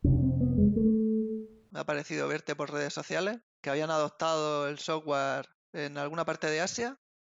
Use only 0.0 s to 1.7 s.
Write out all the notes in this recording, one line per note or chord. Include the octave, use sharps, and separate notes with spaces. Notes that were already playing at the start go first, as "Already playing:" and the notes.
F2 C3 C#4
C4
B3
G#3
A3